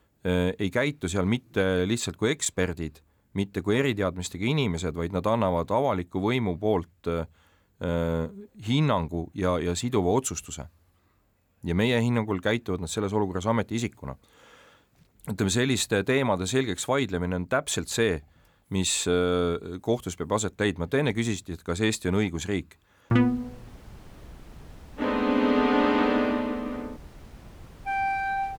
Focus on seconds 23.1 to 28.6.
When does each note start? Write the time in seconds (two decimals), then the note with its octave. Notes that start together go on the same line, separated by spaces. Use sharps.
23.11 A#2 B3
25.00 G#3 A3 B3 C4 D4 D#4
27.86 G5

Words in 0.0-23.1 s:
ei käitu seal mitte lihtsalt kui eksperdid, mitte kui eriteadmistega inimesed, vaid nad annavad avaliku võimu poolt äh, Äh, hinnangu ja, ja siduva otsustuse. ja meie hinnangul käituvad nad selles olukorras ametiisikuna. ütleme, selliste teemade selgeks vaidlemine on täpselt see, mis äh, kohtus peab aset leidma, te enne küsisite, et kas Eesti on õigusriik.